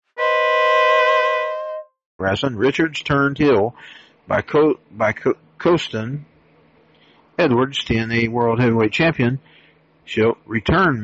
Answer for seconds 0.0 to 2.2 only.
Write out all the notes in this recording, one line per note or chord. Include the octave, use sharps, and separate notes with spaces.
B4 C5 D#5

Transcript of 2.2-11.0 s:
Wrestling, Richards turned heel by co- by co- coasting Edwards, TNA World Heavyweight Champion, shall return